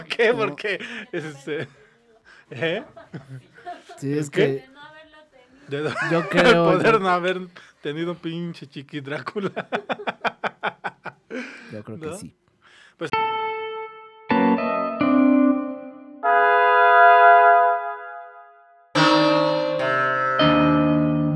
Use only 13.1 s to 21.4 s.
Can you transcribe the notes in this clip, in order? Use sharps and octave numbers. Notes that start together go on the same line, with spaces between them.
A4
F#3 A#3 C#4 B4 A5
D#5 E5
C4 D4
G#4 B4 F5
D#3 C4 D4
C3
D#2 D4 D#5